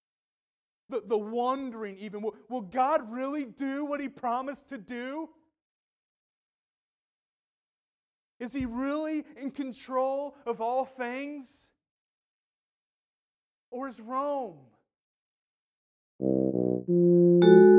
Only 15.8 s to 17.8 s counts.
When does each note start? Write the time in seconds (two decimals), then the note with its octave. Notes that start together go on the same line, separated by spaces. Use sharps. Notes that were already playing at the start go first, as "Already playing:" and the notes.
16.20 C2
16.53 B1
16.88 F3
17.42 G#3 F#4 A4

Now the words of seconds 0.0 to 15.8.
The, the wondering, even. Will, will God really do what He promised to do? Is he really in control of all things? Or is Rome?